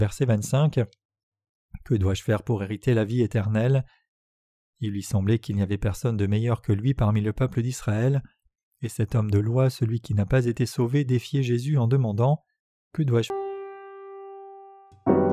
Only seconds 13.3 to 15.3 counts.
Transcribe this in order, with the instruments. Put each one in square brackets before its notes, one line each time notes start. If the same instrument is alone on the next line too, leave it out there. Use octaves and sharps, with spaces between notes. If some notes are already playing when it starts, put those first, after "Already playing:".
Already playing: [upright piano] G4
F#2 D#3 G3 B3 F#4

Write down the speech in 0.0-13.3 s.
verset 25 Que dois-je faire pour hériter la vie éternelle? Il lui semblait qu'il n'y avait personne de meilleur que lui parmi le peuple d'Israël, et cet homme de loi, celui qui n'a pas été sauvé, défiait Jésus en demandant Que dois-je